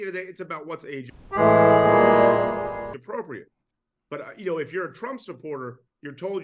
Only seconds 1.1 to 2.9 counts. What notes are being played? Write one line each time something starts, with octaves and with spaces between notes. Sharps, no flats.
G4
A2 E3 G#3 A3 G#4
A#2 G3 A#3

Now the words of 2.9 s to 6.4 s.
appropriate. But, uh, you know, if you're a Trump supporter, you're told